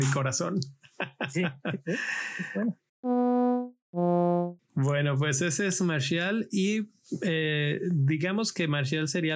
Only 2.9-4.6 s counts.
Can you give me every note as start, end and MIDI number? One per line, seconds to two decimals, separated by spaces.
3.05 3.65 59
3.95 4.47 53